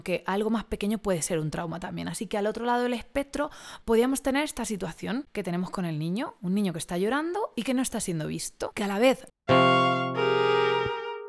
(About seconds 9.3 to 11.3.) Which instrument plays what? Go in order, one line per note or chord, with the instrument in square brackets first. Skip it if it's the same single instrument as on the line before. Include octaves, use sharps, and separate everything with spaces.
[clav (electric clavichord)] C3 F3 C4 [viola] F5 [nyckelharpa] C#6
[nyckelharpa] G4 G#4 [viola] A#4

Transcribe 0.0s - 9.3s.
que algo más pequeño puede ser un trauma también. Así que al otro lado del espectro podríamos tener esta situación que tenemos con el niño, un niño que está llorando y que no está siendo visto, que a la vez